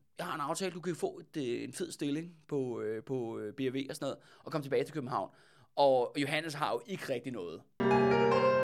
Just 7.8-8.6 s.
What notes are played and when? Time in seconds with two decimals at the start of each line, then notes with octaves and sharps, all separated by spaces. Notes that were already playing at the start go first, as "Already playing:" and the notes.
Already playing: C3 G3 A#3
7.91 G#5
8.11 A#4
8.31 C5